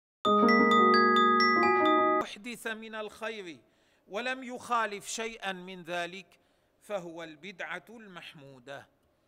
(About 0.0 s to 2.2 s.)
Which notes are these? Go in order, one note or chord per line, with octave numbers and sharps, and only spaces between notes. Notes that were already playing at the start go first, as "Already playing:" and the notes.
G#3 D#6
A#3
B6
A#3
D#6
F#4
G#6
D#6
B6
F4
F#4 G#5
D#4
D#6
D#4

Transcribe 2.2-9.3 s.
أحدث من الخير ولم يخالف شيئا من ذلك فهو البدعة المحمودة.